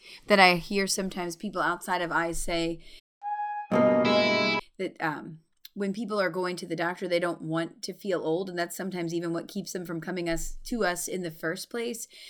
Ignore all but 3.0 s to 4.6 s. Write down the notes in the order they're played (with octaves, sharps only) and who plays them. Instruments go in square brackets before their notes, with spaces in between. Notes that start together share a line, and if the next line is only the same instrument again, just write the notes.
[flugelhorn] G#5
[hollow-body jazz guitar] G2 B2 A#3 [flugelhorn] D#5
[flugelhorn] G#3 [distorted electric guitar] E4